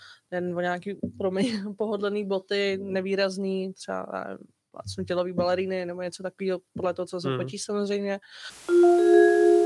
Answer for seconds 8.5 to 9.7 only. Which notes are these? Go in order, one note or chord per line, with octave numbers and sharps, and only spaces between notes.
F4
F5
G#4
G#4
G#4
G#4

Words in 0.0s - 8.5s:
jen o nějaký promiň, pohodlný boty, nevýrazný, třeba plácnu tělový baleríny nebo něco takového, podle toho, co se Mhm. fotí samozřejmě,